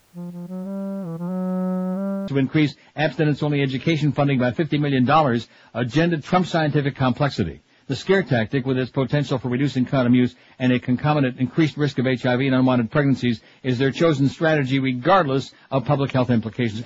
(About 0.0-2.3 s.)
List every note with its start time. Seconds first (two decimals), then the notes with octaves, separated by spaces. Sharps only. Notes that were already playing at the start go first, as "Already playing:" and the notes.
0.15 F3
0.31 F3
0.48 F#3
0.65 G3
1.06 E3
1.18 F3
1.30 F#3
1.97 G3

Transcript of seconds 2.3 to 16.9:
to increase abstinence-only education funding by $50 million, agenda Trump scientific complexity. The scare tactic, with its potential for reducing condom use and a concomitant increased risk of HIV and unwanted pregnancies, is their chosen strategy regardless of public health implications.